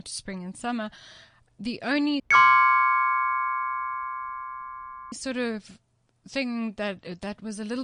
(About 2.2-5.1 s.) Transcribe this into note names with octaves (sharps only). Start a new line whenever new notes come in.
C6 D6 F6 G#6 C#7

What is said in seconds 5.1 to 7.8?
sort of thing that, that was a little